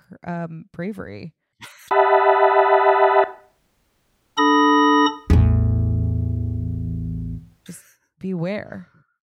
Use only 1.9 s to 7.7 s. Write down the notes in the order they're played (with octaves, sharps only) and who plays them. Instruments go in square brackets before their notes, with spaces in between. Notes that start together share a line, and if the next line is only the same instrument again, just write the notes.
[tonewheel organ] G4 D#5 E5 F#5 A5 B5
[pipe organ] D4 A4 B5 D#6 A#6
[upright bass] A1 E2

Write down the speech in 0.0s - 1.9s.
um bravery,